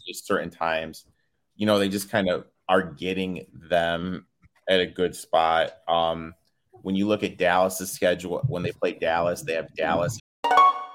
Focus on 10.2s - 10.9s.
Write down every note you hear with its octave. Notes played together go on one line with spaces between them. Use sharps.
A#5
F#5
C#6